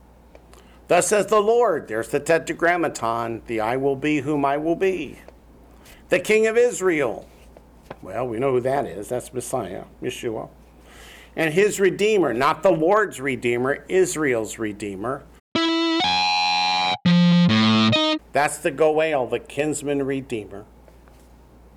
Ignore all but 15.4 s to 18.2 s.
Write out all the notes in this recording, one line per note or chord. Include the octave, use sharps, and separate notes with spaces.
E4
F#5 G#5
F3
A2
D#4 D#5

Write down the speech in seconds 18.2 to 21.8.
That's the Goel, the kinsman Redeemer.